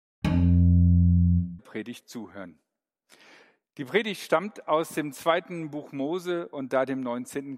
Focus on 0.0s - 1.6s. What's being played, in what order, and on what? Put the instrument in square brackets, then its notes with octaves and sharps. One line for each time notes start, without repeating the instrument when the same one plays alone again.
[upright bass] F2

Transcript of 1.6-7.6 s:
Predigt zuhören. Die Predigt stammt aus dem zweiten Buch Mose und da dem 19.